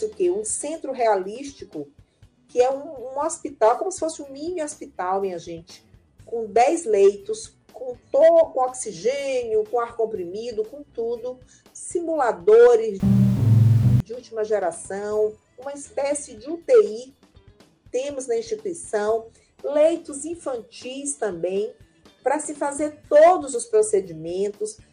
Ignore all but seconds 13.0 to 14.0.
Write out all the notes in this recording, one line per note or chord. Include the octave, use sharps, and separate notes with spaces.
F1 C2 B2 G3
A2 C3
B1 G2 B2